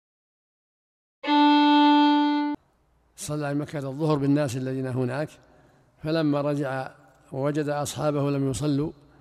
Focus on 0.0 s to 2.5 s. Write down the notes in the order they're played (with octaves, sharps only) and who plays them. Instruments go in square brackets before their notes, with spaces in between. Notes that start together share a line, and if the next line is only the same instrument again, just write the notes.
[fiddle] D4